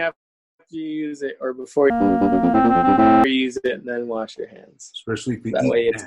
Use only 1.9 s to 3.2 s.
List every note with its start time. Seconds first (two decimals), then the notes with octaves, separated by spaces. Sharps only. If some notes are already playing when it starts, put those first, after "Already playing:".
Already playing: A#3
2.00 G2
2.09 F#2
2.21 G2
2.32 F#2
2.43 F2
2.53 A2 C4
2.64 A#2
2.69 C4
2.75 F2
2.83 G2 C4
2.98 A2 C4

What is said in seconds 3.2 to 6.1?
you use it, and then wash your hands. Especially if you That way it's